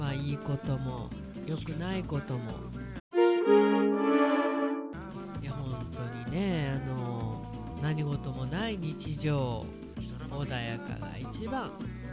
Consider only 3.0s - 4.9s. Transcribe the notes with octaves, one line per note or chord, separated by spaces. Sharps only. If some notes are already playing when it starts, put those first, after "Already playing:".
F4 A#4
G#3 C#4 G#4 A#4
C#4 D4 E4 A4 D5